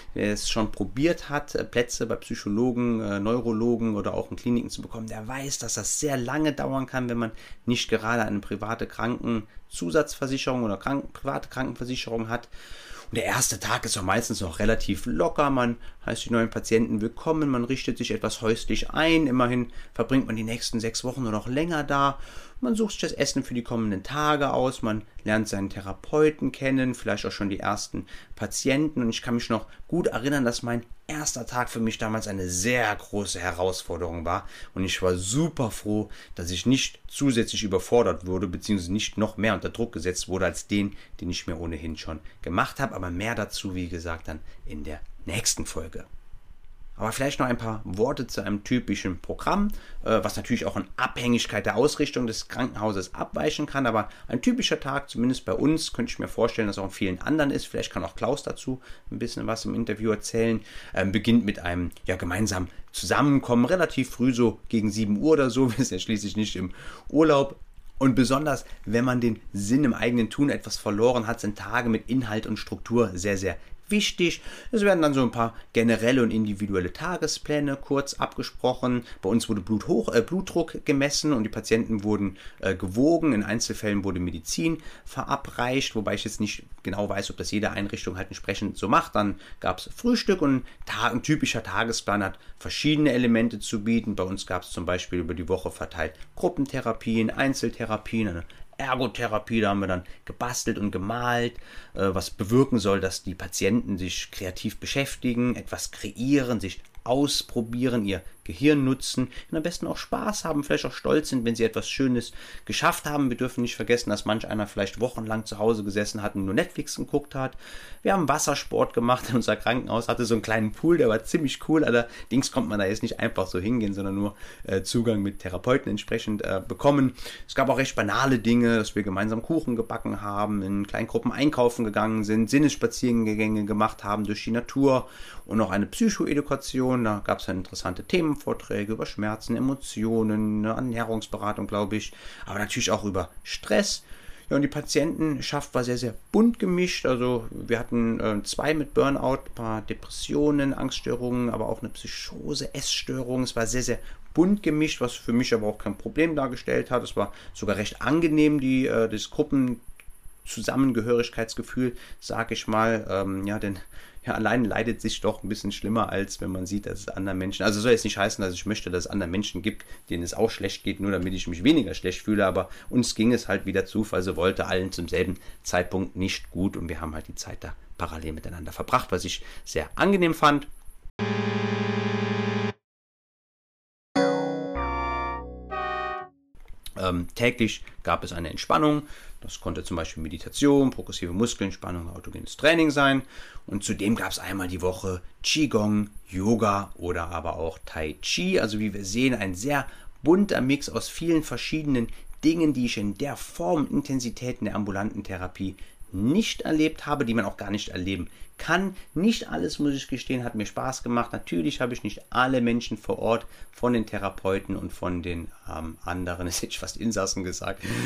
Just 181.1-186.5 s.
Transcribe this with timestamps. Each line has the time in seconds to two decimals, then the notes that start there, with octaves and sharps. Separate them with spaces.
181.19 A2 G3 G#3
184.16 D#3 F#3 C#4 B4
184.75 B1 F4 A#5 D6
185.71 F#4 G4 D#5